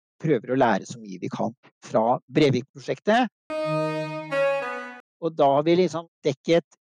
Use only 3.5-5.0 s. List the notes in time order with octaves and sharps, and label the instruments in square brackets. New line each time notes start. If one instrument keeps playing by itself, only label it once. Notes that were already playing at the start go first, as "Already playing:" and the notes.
Already playing: [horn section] D#4
[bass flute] D#3
[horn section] C#4
B3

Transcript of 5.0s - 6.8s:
Og da har vi liksom dekket